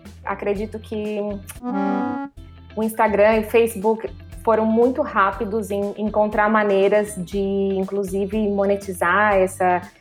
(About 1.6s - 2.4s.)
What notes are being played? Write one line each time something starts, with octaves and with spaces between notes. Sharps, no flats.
B3
G3 C#4
B3
G#2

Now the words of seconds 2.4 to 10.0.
o Instagram e Facebook foram muito rápidos em encontrar maneiras de, inclusive, monetizar essa